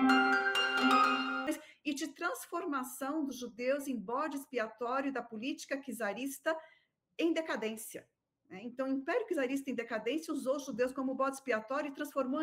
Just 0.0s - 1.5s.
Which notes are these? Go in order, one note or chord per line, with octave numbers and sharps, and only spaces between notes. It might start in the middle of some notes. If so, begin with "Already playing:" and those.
Already playing: C4 G4
F6
G6
F6
C4 G4 F6
D#6
F6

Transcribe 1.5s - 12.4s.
e de transformação dos judeus em bode expiatório da política czarista em decadência. Né? Então, o Império Czarista em decadência usou os judeus como bode expiatório e transformou o